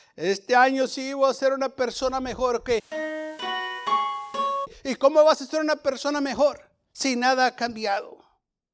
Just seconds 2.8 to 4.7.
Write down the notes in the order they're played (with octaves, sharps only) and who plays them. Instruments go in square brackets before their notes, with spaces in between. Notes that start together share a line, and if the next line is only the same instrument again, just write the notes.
[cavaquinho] D#4
F#4 B4
G#4 C#6
C#5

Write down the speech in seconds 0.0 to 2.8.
Este año sí voy a ser una persona mejor.